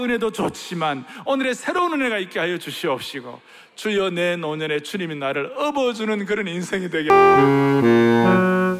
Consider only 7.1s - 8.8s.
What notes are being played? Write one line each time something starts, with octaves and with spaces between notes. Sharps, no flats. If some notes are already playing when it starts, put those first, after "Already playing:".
Already playing: F2 G4
C#3
A#2
F#3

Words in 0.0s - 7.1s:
은혜도 좋지만 오늘의 새로운 은혜가 있게 하여 주시옵시고 주여 내 노년에 주님이 나를 업어주는 그런 인생이 되게